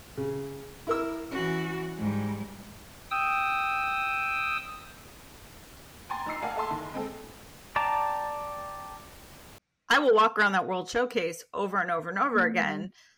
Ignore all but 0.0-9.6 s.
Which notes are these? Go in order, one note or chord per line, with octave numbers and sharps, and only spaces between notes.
C#3
E4 A#4 E6
E3 C#4 F#4
G#2 G3
G5 D#6 E6
G5 G#5 A#5 C6 A6
A#1 D#4 A#5 E6 C7
A#4 D5 F5 F#5 G#5 A5
A4 E5 G#5 A5 C6 E6
F#1 D#3
G#3 C4 A4
D5 G5 A5 A#5 D6